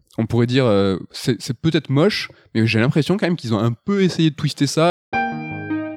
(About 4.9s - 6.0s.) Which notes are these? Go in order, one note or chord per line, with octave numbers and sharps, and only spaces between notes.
A#3 G5
D#3
G#2
D#4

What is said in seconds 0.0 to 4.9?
On pourrait dire, c'est peut-être moche, mais j'ai l'impression quand même qu'ils ont un peu essayé de twister ça.